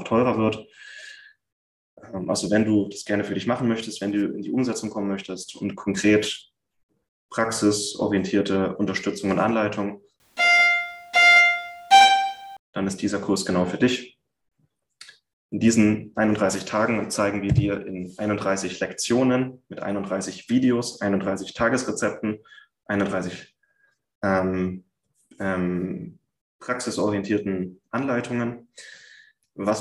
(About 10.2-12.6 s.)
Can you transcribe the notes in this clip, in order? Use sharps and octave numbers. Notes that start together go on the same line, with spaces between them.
F5
F5
G5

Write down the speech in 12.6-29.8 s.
dann ist dieser Kurs genau für dich. In diesen 31 Tagen zeigen wir dir in 31 Lektionen mit 31 Videos, 31 Tagesrezepten, 31 ähm, ähm, praxisorientierten Anleitungen, was